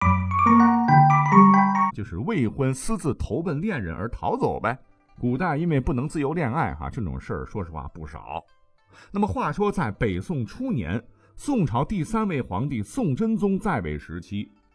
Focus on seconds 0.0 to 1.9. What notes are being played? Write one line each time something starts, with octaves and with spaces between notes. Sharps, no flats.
F#2 B5 D6
C#6
D6
A#3 A#5 C#6
F#5 A#5
D3 G5 B5
B5 D6
B5
G3 A#5 C#6
G5 B5
A#5 C#6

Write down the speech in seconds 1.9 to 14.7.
就是未婚私自投奔恋人而逃走呗。古代因为不能自由恋爱，哈，这种事儿说实话不少。那么话说，在北宋初年，宋朝第三位皇帝宋真宗在位时期，